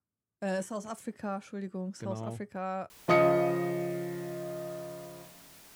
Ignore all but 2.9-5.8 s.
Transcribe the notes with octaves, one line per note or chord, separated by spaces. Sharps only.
C#3 F3 D#5 D#6 C#7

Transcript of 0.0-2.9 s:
Äh, South Africa, Entschuldigung, Genau. South Africa.